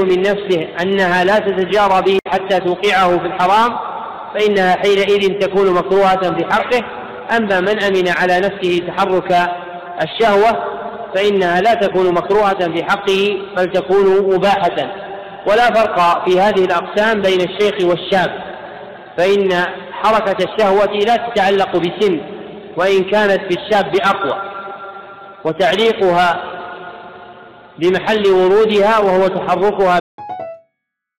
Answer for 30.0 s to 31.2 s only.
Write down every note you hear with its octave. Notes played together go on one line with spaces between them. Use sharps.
G#5
F#5
E5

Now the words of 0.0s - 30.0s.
من نفسه أنها لا تتجارى به حتى توقعه في الحرام فإنها حينئذ تكون مكروهة في حقه أما من أمن على نفسه تحرك الشهوة فإنها لا تكون مكروهة في حقه بل تكون مباحة. ولا فرق في هذه الأقسام بين الشيخ والشاب فإن حركة الشهوة لا تتعلق بسن وإن كانت في الشاب أقوى. وتعليقها بمحل ورودها وهو تحركها